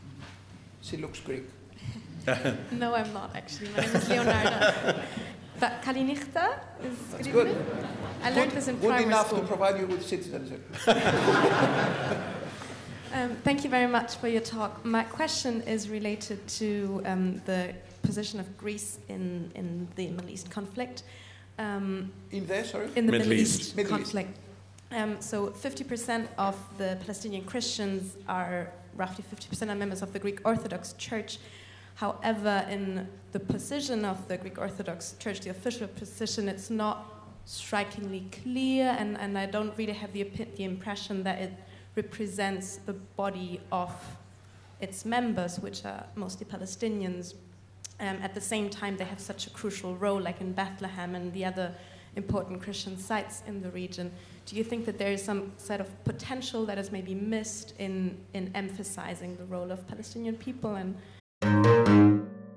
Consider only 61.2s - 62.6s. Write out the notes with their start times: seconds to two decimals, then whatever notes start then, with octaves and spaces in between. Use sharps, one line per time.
61.42 G#2
61.64 A#2
61.86 G#2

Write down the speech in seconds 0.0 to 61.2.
She looks Greek. no, I'm not actually. My name is Leonardo. but Kalinichta is That's good. good. I learned good, this in good primary enough school. to provide you with citizenship. Um, thank you very much for your talk. My question is related to um, the position of Greece in, in the Middle East conflict. Um, in there, sorry? In the Middle Middle, East. East, Middle East. conflict. Um, so 50% of the Palestinian Christians are roughly 50% are members of the Greek Orthodox Church. However, in the position of the Greek Orthodox Church, the official position, it's not strikingly clear, and, and I don't really have the, the impression that it represents the body of its members, which are mostly Palestinians. Um, at the same time, they have such a crucial role, like in Bethlehem and the other important Christian sites in the region. Do you think that there is some sort of potential that is maybe missed in, in emphasizing the role of Palestinian people and,